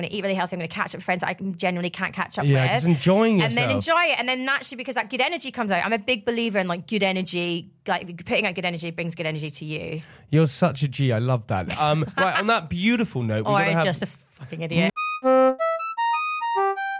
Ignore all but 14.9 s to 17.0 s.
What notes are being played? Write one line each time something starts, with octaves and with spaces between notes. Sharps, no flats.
D#6
C4
E5
E6
A#5
D#6
A#5
G4
G5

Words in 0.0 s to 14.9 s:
I'm going to eat really healthy. I'm going to catch up with friends that I can- generally can't catch up Yeah, with. just enjoying and then enjoy it. And then naturally, because that good energy comes out. I'm a big believer in like good energy. Like putting out good energy brings good energy to you, You're such a G. I love that. Um, right on that beautiful note, we're or gonna have, just a fucking idiot.